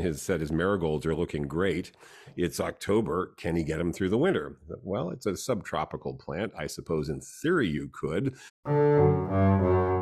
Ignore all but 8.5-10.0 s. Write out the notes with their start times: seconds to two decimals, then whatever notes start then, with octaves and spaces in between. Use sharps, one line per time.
8.66 D3
8.97 F#2
9.28 G2
9.60 F#2